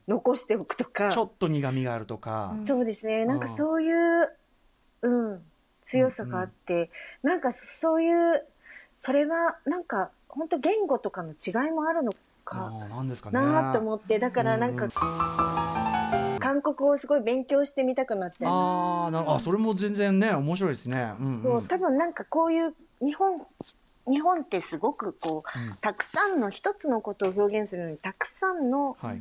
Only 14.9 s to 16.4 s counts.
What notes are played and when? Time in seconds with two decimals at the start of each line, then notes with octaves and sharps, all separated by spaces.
14.96 D6
15.01 E3 C#6 D#6
15.20 D6 E6
15.38 E3 D6 E6
15.57 G#5 A#5
15.75 A3 G5 A5
15.86 A5
15.94 F#5 G#5
16.12 C3 F5 G5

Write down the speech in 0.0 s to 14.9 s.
残しておくとか、ちょっと苦みがあるとか、うん。そうですね。なんかうんそういう、う強さがあって、なんかそういうそれはなんか本当言語とかの違いもあるのかなんですかね。なと思ってだからなんかうん。